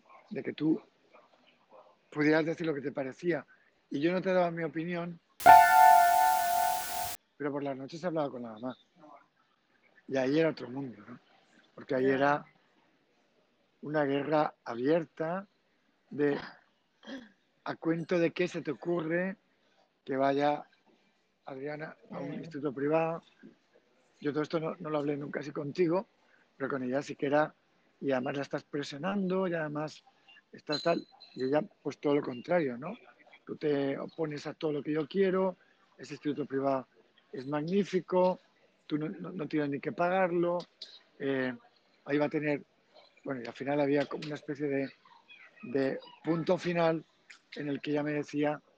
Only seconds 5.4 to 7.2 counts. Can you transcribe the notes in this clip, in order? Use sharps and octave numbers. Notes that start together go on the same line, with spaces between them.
F5 F#5 A5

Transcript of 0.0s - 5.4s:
de que tú pudieras decir lo que te parecía y yo no te daba mi opinión,